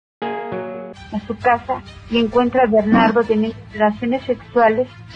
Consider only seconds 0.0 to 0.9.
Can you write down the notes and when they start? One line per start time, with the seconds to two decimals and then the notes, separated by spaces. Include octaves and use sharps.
0.22 A#3 G#4 G#5
0.52 F#3